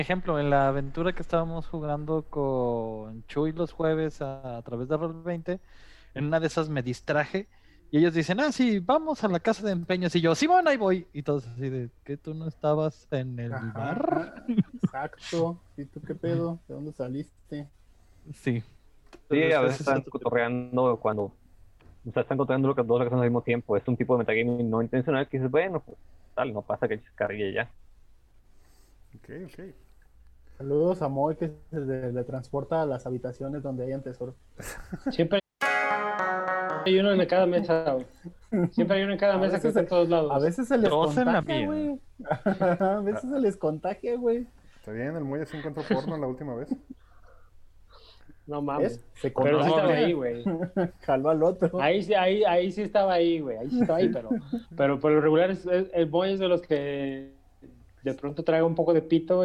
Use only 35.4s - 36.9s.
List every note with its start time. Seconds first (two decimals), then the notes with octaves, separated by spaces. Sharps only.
35.61 C#4 G#4 D#5 F#5
35.91 G#3
36.19 F#3
36.48 F#3
36.70 D#3